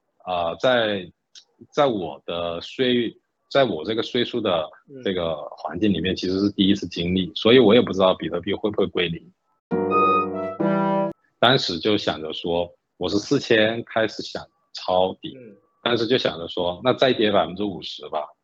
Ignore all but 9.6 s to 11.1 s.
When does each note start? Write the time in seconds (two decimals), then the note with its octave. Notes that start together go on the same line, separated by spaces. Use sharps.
9.71 G2 F#3 A#4
9.90 C#2 D#6
10.34 E5
10.60 E3 G3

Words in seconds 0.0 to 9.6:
呃，在在我的岁，在我这个岁数的这个环境里面，其实是第一次经历，所以我也不知道比特币会不会归零，